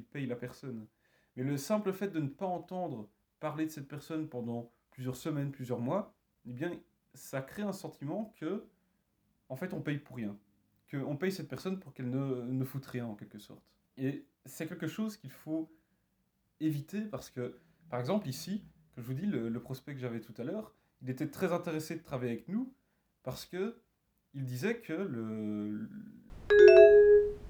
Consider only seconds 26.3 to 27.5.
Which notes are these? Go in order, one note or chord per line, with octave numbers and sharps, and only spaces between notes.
G#4
F#4
E5
G#4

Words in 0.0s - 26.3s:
payent la personne. Mais le simple fait de ne pas entendre parler de cette personne pendant plusieurs semaines, plusieurs mois, eh bien ça crée un sentiment que en fait, on paye pour rien. Qu'on paye cette personne pour qu'elle ne, ne foute rien, en quelque sorte. Et c'est quelque chose qu'il faut éviter parce que, par exemple, ici, que je vous dis, le, prospect que j'avais tout à l'heure, il était très intéressé de travailler avec nous parce que il disait que le,